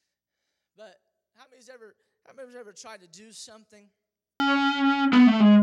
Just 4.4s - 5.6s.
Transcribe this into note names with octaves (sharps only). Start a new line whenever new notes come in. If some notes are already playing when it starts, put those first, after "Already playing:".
Already playing: C#4
B3
A3
G#3